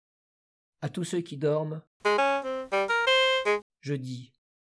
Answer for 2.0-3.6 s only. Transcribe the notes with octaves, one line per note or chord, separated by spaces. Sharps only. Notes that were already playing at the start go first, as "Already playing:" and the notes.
G#3
C#4
C4
G3
A#4
C5
G#3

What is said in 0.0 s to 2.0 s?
À tous ceux qui dorment,